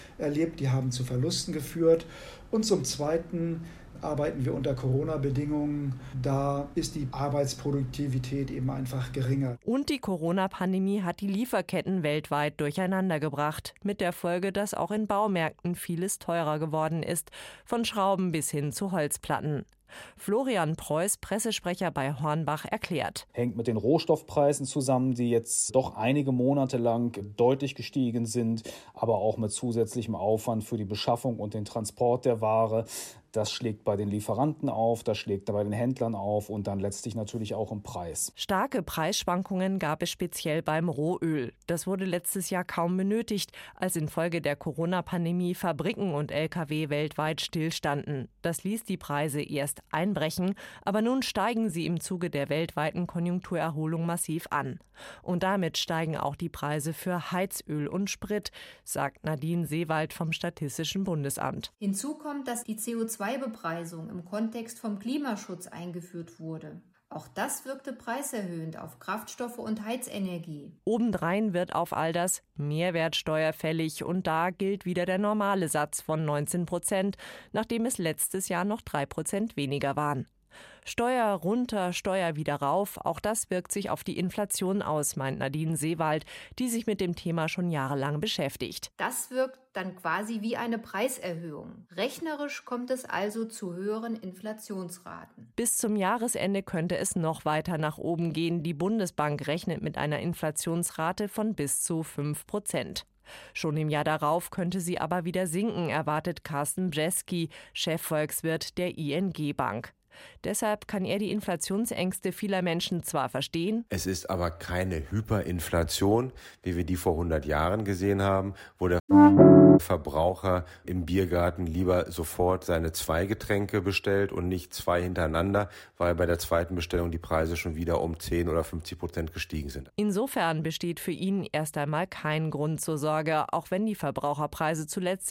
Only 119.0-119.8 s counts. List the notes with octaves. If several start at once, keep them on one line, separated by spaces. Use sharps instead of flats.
G2 D4
D3 F#3 C#4 E4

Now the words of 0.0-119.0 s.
erlebt, die haben zu Verlusten geführt. Und zum Zweiten arbeiten wir unter Corona-Bedingungen. Da ist die Arbeitsproduktivität eben einfach geringer. Und die Corona-Pandemie hat die Lieferketten weltweit durcheinandergebracht, mit der Folge, dass auch in Baumärkten vieles teurer geworden ist, von Schrauben bis hin zu Holzplatten. Florian Preuß, Pressesprecher bei Hornbach, erklärt. Hängt mit den Rohstoffpreisen zusammen, die jetzt doch einige Monate lang deutlich gestiegen sind, aber auch mit zusätzlichem Aufwand für die Beschaffung und den Transport der Ware. Das schlägt bei den Lieferanten auf, das schlägt bei den Händlern auf und dann letztlich natürlich auch im Preis. Starke Preisschwankungen gab es speziell beim Rohöl. Das wurde letztes Jahr kaum benötigt, als infolge der Corona-Pandemie Fabriken und Lkw weltweit stillstanden. Das ließ die Preise erst einbrechen, aber nun steigen sie im Zuge der weltweiten Konjunkturerholung massiv an. Und damit steigen auch die Preise für Heizöl und Sprit, sagt Nadine Seewald vom Statistischen Bundesamt. Hinzu kommt, dass die CO2 CO2-Bepreisung im Kontext vom Klimaschutz eingeführt wurde. Auch das wirkte preiserhöhend auf Kraftstoffe und Heizenergie. Obendrein wird auf all das Mehrwertsteuer fällig und da gilt wieder der normale Satz von 19 Prozent, nachdem es letztes Jahr noch drei Prozent weniger waren. Steuer runter, Steuer wieder rauf, auch das wirkt sich auf die Inflation aus, meint Nadine Seewald, die sich mit dem Thema schon jahrelang beschäftigt. Das wirkt dann quasi wie eine Preiserhöhung. Rechnerisch kommt es also zu höheren Inflationsraten. Bis zum Jahresende könnte es noch weiter nach oben gehen. Die Bundesbank rechnet mit einer Inflationsrate von bis zu 5 Prozent. Schon im Jahr darauf könnte sie aber wieder sinken, erwartet Carsten Bjeski, Chefvolkswirt der ING Bank. Deshalb kann er die Inflationsängste vieler Menschen zwar verstehen. Es ist aber keine Hyperinflation, wie wir die vor 100 Jahren gesehen haben, wo der